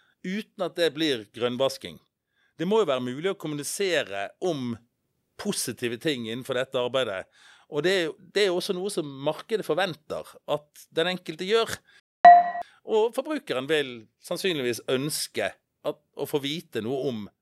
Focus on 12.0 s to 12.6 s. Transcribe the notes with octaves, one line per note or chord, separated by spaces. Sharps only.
F5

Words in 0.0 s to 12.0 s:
uten at det blir grønnvasking. Det må jo være mulig å kommunisere om positive ting innenfor dette arbeidet. Og det er, det er også noe som markedet forventer at den enkelte gjør.